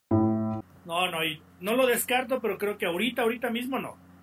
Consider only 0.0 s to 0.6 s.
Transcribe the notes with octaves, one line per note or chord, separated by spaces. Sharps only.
A2